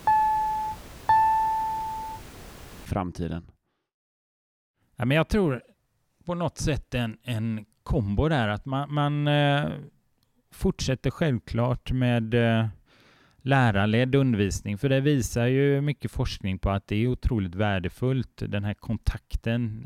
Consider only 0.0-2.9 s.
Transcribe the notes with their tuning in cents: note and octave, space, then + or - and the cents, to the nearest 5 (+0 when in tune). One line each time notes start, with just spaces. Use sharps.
A5 -30
A5 +0